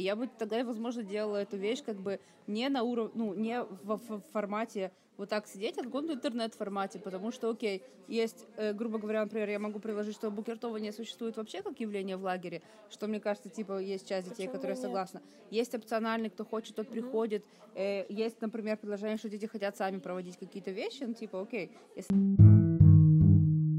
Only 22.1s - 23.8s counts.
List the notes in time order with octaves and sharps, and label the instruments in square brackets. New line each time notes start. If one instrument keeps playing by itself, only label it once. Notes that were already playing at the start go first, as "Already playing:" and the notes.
Already playing: [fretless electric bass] G3
G#2 E3
G2 D#3
G2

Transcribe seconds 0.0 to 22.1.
Я бы тогда, возможно, делала эту вещь как бы не на уровне, ну, не в, в формате вот так сидеть, а в каком-то интернет-формате, потому что, окей, есть, э, грубо говоря, например, я могу приложить, что букертова не существует вообще как явление в лагере, что, мне кажется, типа, есть часть детей, Почему которые нет? согласны. Есть опциональный, кто хочет, тот угу. приходит. Э, есть, например, предложение, что дети хотят сами проводить какие-то вещи, ну, типа, окей, если